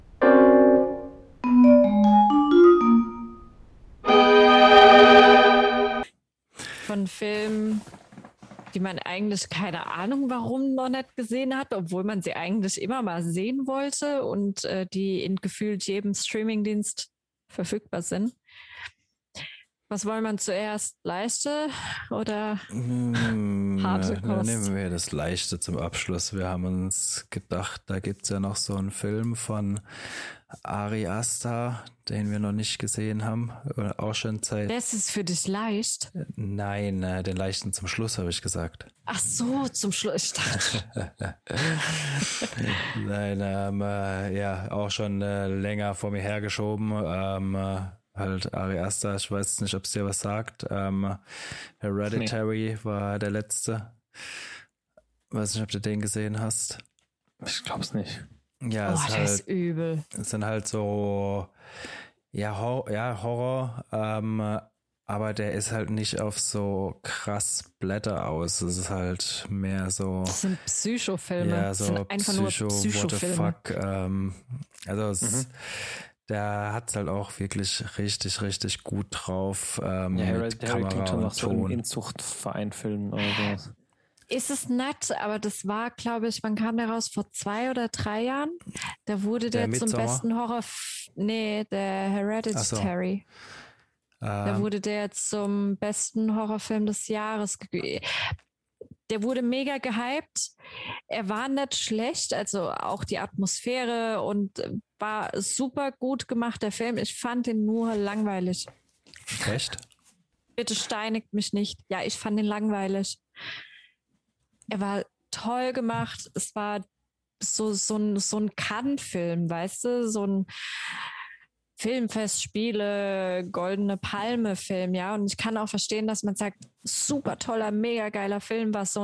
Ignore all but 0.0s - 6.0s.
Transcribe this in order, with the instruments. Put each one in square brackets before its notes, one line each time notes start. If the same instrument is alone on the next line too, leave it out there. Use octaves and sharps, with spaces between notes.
[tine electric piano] C4 C#4 F#4 A#4 C5 D5
[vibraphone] B3
D5
G#3
G#5
D4
F4
D#6
A#3
[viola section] B3 G#4 D#5 G5